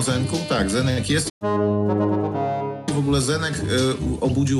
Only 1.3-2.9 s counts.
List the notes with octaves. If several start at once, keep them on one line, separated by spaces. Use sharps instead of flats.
G#2 G#3
F#3
G#3
F#3
D#3
C#3